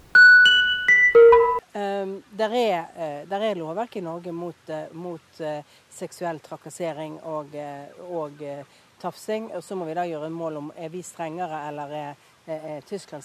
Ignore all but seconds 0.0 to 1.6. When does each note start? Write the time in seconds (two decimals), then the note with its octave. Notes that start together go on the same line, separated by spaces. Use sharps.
0.15 F#6
0.46 F#7
0.88 B6
1.15 A#4
1.32 B5